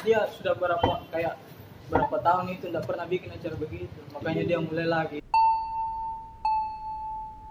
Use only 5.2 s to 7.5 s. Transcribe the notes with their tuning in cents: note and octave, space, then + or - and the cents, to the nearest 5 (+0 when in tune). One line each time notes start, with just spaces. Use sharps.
A5 +30
A5 -15